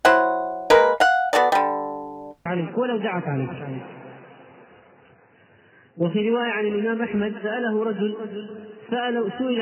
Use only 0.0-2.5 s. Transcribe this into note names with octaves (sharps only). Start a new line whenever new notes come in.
F#3 E4 C5 F#5
G#3 A#3 A#4 B4
F5 F#5
B3 F#4 A4 D5
D3 G3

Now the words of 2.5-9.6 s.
عليك ولو دعت عليك. وفي رواية عن الإمام أحمد سأله رجل سأل سئل